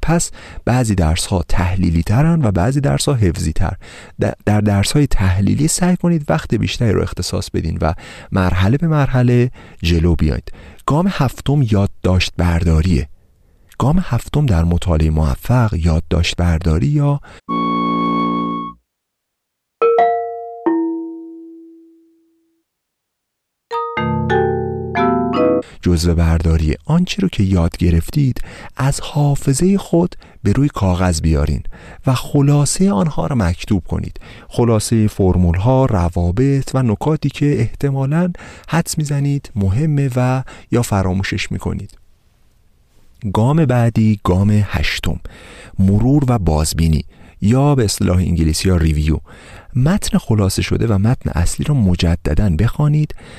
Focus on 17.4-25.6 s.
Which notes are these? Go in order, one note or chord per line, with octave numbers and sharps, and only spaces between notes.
A#1 C#6
A#4
F5
E4
A#4 A#5 D#6
F2 B2 D#3 A3
F#4 G4 A4 G5 G#5
F3 A3 B3 F#4 G4 E6
C#4 D#4 E4 B4 D#5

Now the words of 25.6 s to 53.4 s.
جزوه برداری آنچه رو که یاد گرفتید از حافظه خود به روی کاغذ بیارین و خلاصه آنها را مکتوب کنید. خلاصه فرمول ها روابط و نکاتی که احتمالا حدس می‌زنید مهمه و یا فراموشش می‌کنید. گام بعدی گام هشتم. مرور و بازبینی. یا به اصطلاح انگلیسی یا ریویو. متن خلاصه شده و متن اصلی رو مجددا بخوانید